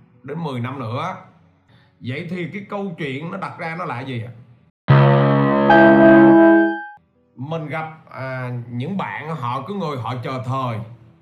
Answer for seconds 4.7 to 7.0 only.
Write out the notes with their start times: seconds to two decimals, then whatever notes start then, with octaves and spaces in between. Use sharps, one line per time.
4.90 C#2 C#3
5.69 G#3 E4 G#5 G6